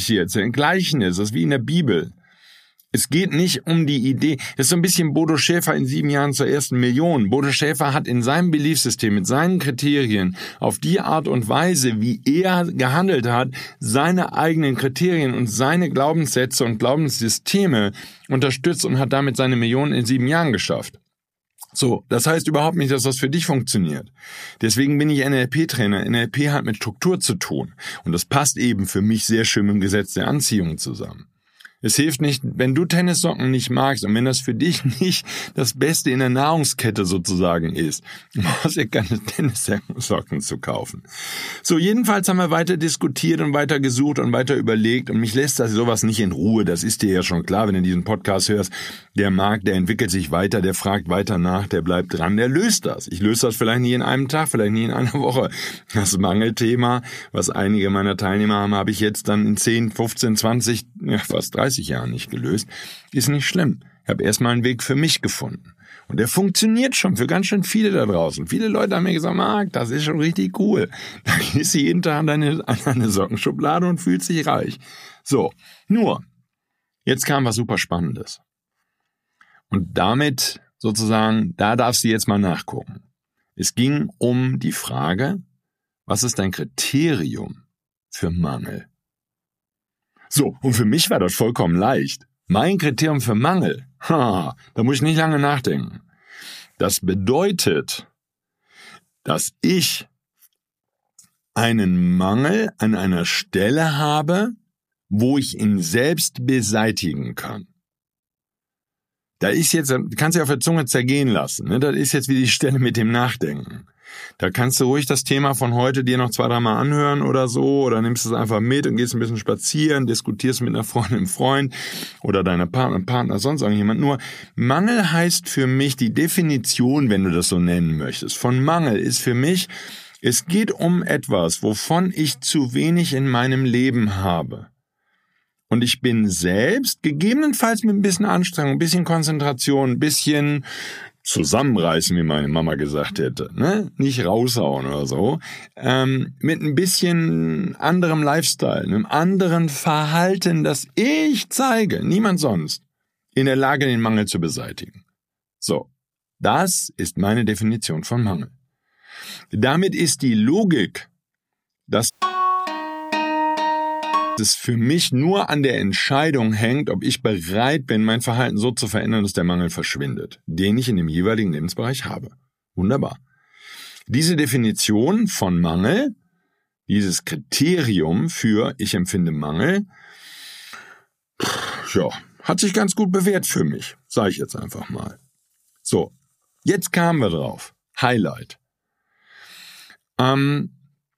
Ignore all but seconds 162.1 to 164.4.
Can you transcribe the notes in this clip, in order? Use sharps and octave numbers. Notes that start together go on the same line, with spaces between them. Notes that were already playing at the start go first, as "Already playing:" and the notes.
F#4 C#6
D#4
D#4 A#5
D#4 A#5
D#4 A#5
C#6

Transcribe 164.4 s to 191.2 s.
es für mich nur an der Entscheidung hängt, ob ich bereit bin, mein Verhalten so zu verändern, dass der Mangel verschwindet, den ich in dem jeweiligen Lebensbereich habe. Wunderbar. Diese Definition von Mangel, dieses Kriterium für ich empfinde Mangel, ja, hat sich ganz gut bewährt für mich, sage ich jetzt einfach mal. So, jetzt kamen wir drauf. Highlight. Ähm,